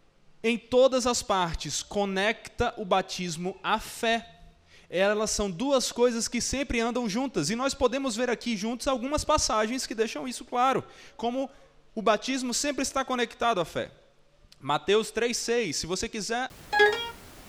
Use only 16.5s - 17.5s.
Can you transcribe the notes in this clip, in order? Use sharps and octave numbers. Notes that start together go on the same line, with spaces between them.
G#5
G#4
A#5
A#4